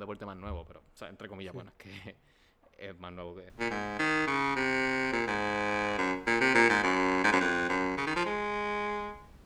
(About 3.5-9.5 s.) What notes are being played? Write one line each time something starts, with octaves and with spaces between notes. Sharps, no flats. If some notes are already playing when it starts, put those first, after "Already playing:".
A#2
G#2
D#3
C#3
C3
A#2
G#2
F#2
A#2
C3
A#2
G#2
F#2
G#2
F#2
F2
F#2
C#3
D#3
F3
G#3